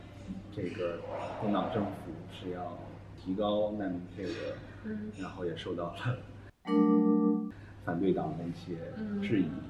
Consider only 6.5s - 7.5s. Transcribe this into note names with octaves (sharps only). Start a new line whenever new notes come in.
F#3 G3 A3 D4 A#4 D6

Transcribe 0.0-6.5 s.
这个工党政府是要提高难民配额，嗯然后也受到了